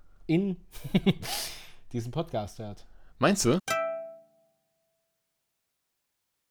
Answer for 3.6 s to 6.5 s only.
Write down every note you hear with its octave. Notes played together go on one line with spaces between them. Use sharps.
E5 G5